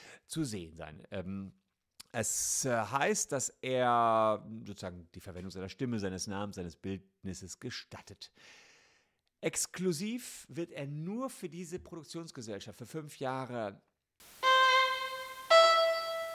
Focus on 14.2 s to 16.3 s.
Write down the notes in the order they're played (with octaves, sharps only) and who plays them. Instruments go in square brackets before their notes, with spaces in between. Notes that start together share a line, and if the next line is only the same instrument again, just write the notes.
[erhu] C5
E5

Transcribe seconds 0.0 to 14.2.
zu sehen sein. Ähm, es äh, heißt, dass er sozusagen die Verwendung seiner Stimme, seines Namens, seines Bildnisses gestattet. Exklusiv wird er nur für diese Produktionsgesellschaft für fünf Jahre